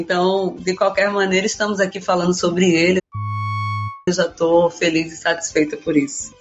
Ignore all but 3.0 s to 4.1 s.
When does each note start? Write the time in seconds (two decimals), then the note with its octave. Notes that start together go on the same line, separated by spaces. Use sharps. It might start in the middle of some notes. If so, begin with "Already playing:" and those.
3.15 G#2 C#6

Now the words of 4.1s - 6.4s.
Eu já estou feliz e satisfeita por isso.